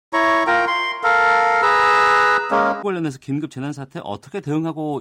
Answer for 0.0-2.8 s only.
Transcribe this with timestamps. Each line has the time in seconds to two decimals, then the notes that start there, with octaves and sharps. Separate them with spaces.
0.13 E4 C#5 A#5 C#6
0.47 F4 A#4 G5 A#5
0.67 C6
1.03 A4 A#4 F5
1.62 G#4 B4 A#5 E6
2.51 G#3 A#3 C#4